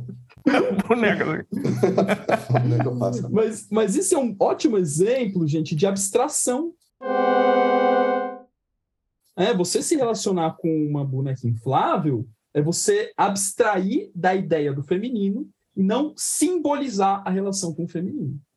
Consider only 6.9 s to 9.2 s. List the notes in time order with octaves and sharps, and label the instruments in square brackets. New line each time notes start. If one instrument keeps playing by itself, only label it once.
[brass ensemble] G#3 B3 C4 G4 C5 F#5